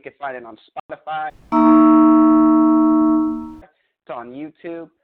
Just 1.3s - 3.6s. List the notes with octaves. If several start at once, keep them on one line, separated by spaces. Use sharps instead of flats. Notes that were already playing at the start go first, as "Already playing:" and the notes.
A#3 D#4 E5 A#5 C#6 E6